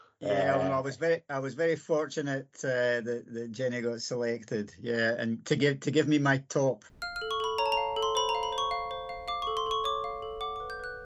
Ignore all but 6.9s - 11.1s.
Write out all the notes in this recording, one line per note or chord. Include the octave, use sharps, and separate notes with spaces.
F5 F6
F6
A4
C#6
A4 B5
C#5 A#5
A5
A#5
F5
A4
C6
C5 B5
A#5
F5
B5
C5
C#6
F5
C5
F5
F5 D6
A4 C#6
C6
A4 C#6
C#5 D6
F5
A4
F#5 D6
B4 D6
G6
B4 F#6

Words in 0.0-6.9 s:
Yeah, well, uh, I was very, I was very fortunate uh, that that Jenny got selected. Yeah, and to give to give me my top.